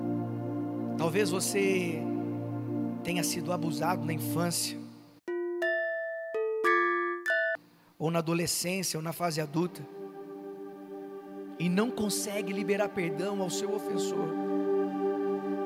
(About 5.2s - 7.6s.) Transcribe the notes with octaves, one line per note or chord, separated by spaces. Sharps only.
F4
E5 A6
A4
F4 D6 G#6 A6 B6 C#7
E5 F#6 A6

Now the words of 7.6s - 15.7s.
ou na adolescência, ou na fase adulta, e não consegue liberar perdão ao seu ofensor.